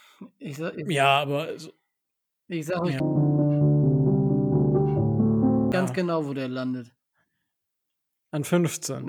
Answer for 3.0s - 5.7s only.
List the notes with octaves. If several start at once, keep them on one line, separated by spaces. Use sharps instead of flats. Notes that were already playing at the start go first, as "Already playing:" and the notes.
Already playing: D3 F3 C4 D#4
D3
D4
D2
C3
G3
D4
D2
G4
A2
A3
C4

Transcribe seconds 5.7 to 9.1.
ganz genau, wo der landet. An 15.